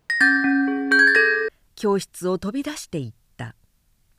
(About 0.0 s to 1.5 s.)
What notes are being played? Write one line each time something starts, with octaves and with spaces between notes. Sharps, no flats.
A#6
C#4 G6 A6
C#4
G#4
G#4 G6
G#6
A6
A4 G#6 A#6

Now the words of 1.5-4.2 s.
教室を飛び出していった。